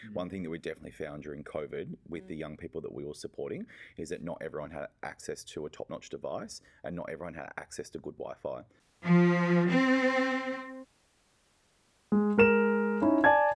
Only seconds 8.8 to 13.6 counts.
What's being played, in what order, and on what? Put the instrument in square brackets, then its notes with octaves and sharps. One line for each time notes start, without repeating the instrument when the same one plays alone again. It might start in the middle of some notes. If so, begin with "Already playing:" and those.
[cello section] F3
C4
[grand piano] G#3
G#3 A#4 E7
C#4 D#4 E4
D5 G#5 A5 G#6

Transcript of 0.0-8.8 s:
Mm. One thing that we definitely found during COVID with the mm. young people that we were supporting is that not everyone had access to a top notch device and not everyone had access to good Wi Fi.